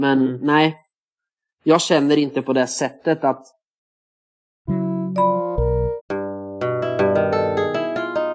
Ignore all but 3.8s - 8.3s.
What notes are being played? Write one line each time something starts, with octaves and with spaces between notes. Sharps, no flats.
C#3 F#3 E4
F3 D5 B5
B1 A#4
G2
B2
E4
G2
D#3
A4
G#4
E4
F4
D#4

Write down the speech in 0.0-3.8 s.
Men Mm. nej, jag känner inte på det sättet att